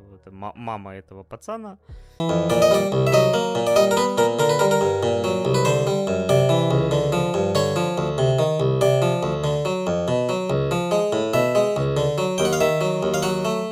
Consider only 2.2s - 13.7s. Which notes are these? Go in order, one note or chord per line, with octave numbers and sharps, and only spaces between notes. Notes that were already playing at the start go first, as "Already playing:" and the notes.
Already playing: E3
F2
A#2 D5
D#5
G3 D5
C2
E5
F#3 D#5
A#3
A#2
D5
G3 D#5
A#4
B3 B4
A#2 A#4
D3 A#4
B4
G3 A#4
A#4
G2
A#2
F#3
C2
B4
D3 C5
G3
F#2
C3 D5
E3
C#2
D3
F3
G2
D3 C#5
F3
D2
C3
D#3
C2
C3 D5
F3
D2
D3
F#3
F2
B2
F#3
C#2
F3
G#3
A2
B2 E5
G#3
C#2
D3
F#3
D#2 G5
F#5
F5
D#3 E5
F#3
D#2
F5
F#3 F#5
A3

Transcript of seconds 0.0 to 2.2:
это мама этого пацана